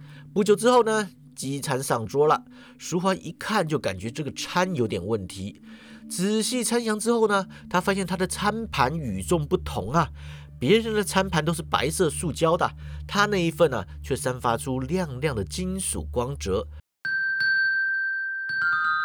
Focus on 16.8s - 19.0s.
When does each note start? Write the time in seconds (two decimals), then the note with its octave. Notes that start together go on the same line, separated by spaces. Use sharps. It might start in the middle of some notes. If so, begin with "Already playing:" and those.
17.05 G6
17.40 G6
18.49 G6
18.62 F6
18.73 D#6
18.85 F6